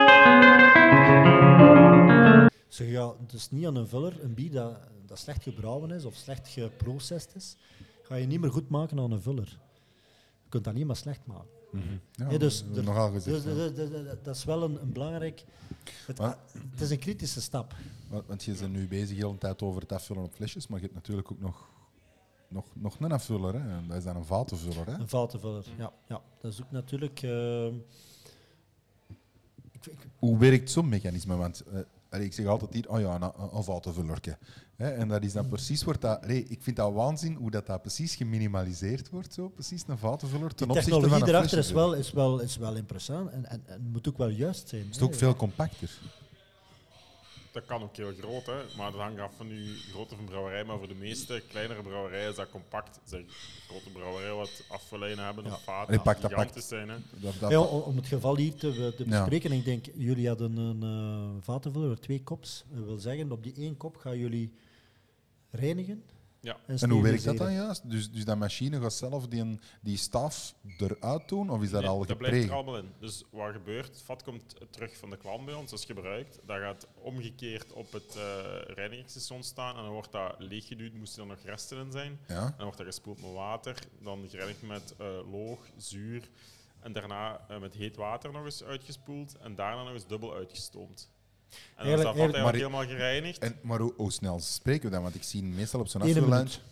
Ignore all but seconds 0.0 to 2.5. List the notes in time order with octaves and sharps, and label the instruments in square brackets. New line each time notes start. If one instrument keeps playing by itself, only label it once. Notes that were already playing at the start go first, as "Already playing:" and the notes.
Already playing: [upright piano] C#4 [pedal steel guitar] G#4
[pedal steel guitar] C5
B3
C5
C5
E4
C#3
C#3
F3
C#3
[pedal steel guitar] F3 [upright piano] D4
[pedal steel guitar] C#3
C#3
A#3
A3